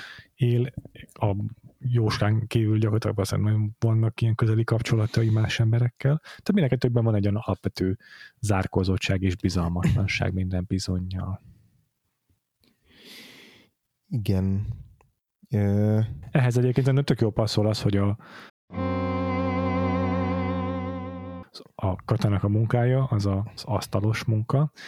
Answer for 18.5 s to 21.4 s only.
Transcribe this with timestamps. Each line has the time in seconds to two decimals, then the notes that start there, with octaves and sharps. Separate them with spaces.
18.73 F#2 C4